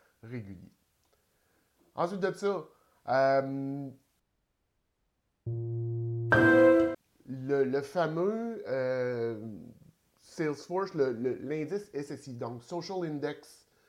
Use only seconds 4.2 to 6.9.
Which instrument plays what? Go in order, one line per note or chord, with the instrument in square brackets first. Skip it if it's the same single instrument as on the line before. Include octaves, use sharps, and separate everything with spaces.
[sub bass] A#2
[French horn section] B3 C5 [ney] E4 [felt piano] G6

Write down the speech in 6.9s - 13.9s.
le, fameux euh, Salesforce, l'indice SSI, donc Social Index,